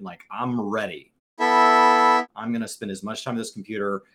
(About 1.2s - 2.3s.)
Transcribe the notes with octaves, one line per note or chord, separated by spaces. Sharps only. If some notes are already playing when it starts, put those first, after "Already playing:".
B3 E4 A4 E5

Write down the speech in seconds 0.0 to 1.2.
And like, I'm ready.